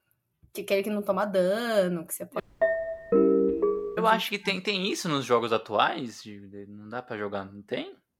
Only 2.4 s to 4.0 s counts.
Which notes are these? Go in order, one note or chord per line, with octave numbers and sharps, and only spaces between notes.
E5
G3 C#4 E4 G4 A#4
G#4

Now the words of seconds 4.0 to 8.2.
Eu acho que tem, tem isso nos jogos atuais. Não dá para jogar, não tem?